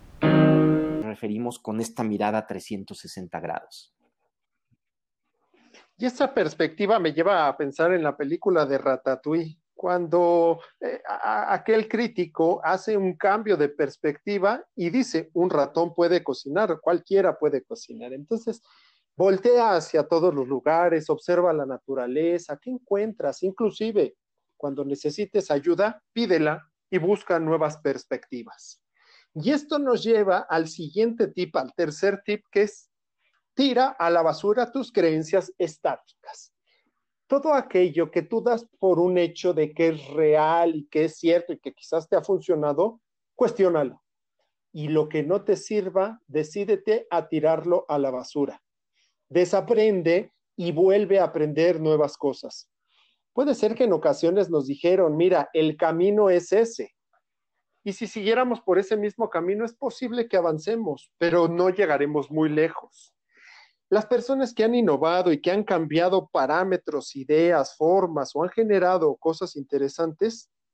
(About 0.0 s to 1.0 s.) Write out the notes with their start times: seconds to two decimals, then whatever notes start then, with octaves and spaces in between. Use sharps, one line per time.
0.23 D#3 F#3 C4 D#4